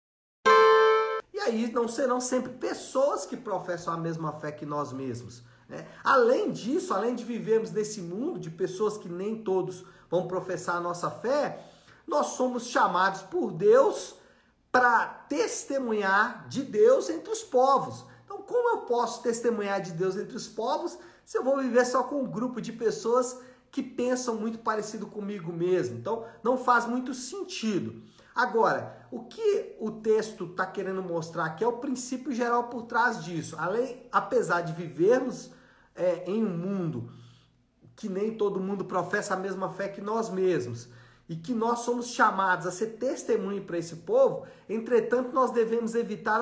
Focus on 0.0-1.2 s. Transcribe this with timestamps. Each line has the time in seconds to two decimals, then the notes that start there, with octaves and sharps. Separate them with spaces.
0.46 A4 C5 D5